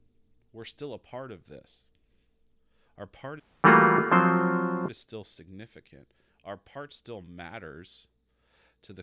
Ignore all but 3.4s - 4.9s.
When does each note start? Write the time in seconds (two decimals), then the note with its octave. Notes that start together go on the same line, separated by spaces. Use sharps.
3.64 E3 G3 A3 A#3 F4 F#4
4.12 F3 F#3 C4 C5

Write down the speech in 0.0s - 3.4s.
we're still a part of this. Our part